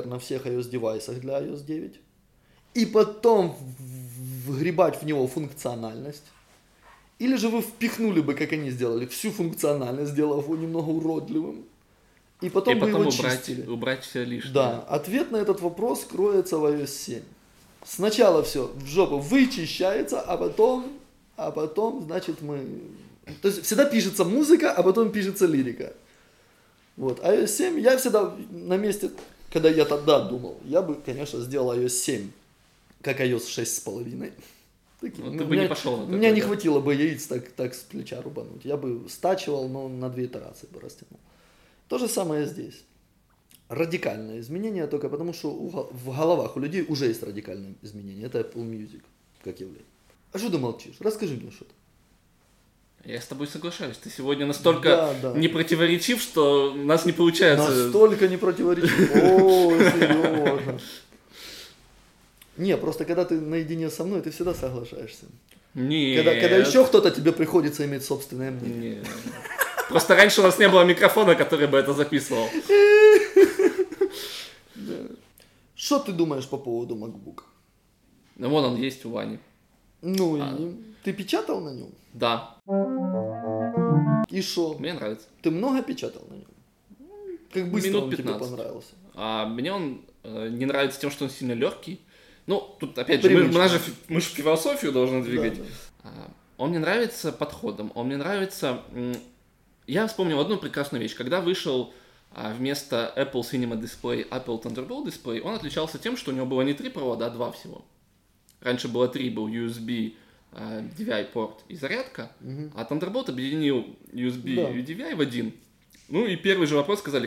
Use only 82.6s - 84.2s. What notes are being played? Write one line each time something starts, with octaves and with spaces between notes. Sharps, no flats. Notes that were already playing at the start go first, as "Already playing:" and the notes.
G3
C4
F#3
A2
A#3
A2
A#3
F3 A#3
D3 E3 D4
A3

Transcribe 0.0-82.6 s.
на всех iOS девайсах для iOS 9? И потом вгребать в него функциональность? Или же вы впихнули бы, как они сделали, всю функциональность, сделав его немного уродливым? И потом, И бы потом его убрать, чистили? убрать все лишнее. Да, ответ на этот вопрос кроется в iOS 7. Сначала все в жопу вычищается, а потом, а потом, значит, мы... То есть всегда пишется музыка, а потом пишется лирика. Вот, iOS 7, я всегда на месте, когда я тогда думал, я бы, конечно, сделал iOS 7, как iOS 6,5. Таким. Ну, ты бы меня- не пошел на такое, меня не да? хватило бы яиц так, так с плеча рубануть. Я бы стачивал, но на две итерации бы растянул. То же самое здесь. Радикальное изменение только потому, что в головах у людей уже есть радикальное изменение. Это Apple Music, как явление. А что ты молчишь? Расскажи мне что-то. Я с тобой соглашаюсь. Ты сегодня настолько Да, да. не противоречив, что у нас не получается. Настолько не противоречит. О, серьезно. Не, просто когда ты наедине со мной, ты всегда соглашаешься. Нет. Когда, когда еще кто-то тебе приходится иметь собственное мнение. Нет. Просто раньше у нас не было микрофона, который бы это записывал. Что ты думаешь по поводу MacBook? Ну, вон он есть у Вани. Ну, и А. ты печатал на нем? Да,